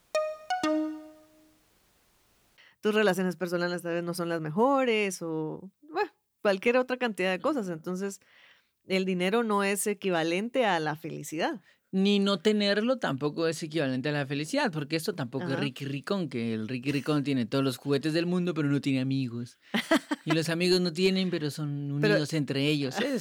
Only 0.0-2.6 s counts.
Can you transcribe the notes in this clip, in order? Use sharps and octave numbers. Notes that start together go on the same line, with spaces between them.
D#5
F#5
D#4